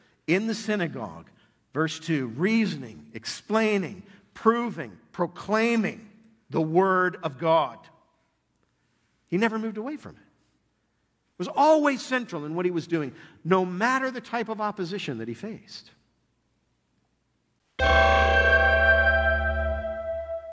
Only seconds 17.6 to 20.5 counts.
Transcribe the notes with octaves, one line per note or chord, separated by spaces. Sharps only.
D2 C5 C#5 E5 G5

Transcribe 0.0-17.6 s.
in the synagogue, verse 2, reasoning, explaining, proving, proclaiming the Word of God. He never moved away from it. It was always central in what he was doing, no matter the type of opposition that he faced.